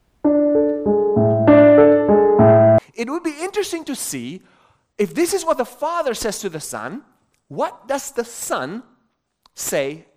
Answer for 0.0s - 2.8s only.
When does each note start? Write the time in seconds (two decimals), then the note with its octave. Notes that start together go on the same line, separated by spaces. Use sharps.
0.24 D4
0.55 A4
0.86 G#3
1.16 A2
1.47 D4
1.78 A4
2.08 G#3
2.39 A2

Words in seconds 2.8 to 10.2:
it would be interesting to see if this is what the Father says to the Son, what does the Son say